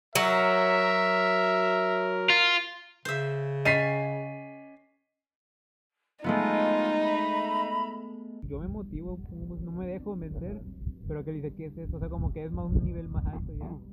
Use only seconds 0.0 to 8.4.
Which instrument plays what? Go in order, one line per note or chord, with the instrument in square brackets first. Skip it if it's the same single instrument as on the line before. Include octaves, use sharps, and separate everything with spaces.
[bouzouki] F#3 [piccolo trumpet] A#4 [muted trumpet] E5
[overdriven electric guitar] F4
[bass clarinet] C#3 [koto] C5 E5
[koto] C#4 [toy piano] D#5 G5 [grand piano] B6 C7 D#7
[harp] G#3 A3 B3 [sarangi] D#4 [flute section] F4
[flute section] E5 A#5 B5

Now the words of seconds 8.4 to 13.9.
yo me motivo, pues, no me dejo vencer. Pero que dice, ¿qué es esto? O sea, como que es más un nivel más alto ya.